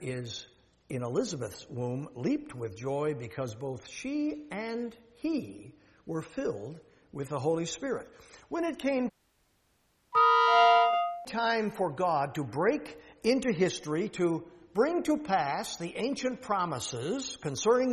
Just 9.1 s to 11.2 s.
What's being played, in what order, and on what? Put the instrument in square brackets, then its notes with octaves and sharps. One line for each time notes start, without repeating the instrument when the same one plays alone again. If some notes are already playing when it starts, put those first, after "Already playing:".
[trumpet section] A#4 B5 [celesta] D#6
[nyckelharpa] F5